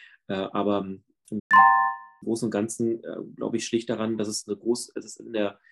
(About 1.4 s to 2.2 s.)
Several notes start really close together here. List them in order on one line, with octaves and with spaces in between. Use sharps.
A6 C6 A#5 G5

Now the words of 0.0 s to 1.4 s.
aber im